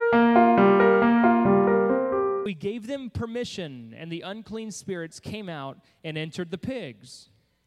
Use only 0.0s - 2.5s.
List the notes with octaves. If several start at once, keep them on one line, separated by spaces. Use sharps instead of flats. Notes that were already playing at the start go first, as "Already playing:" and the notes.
Already playing: A#4
A#3
F4
G3
A#4
A#3
F4
G3
A#4
C4
G4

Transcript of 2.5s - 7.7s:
he gave them permission, and the unclean spirits came out and entered the pigs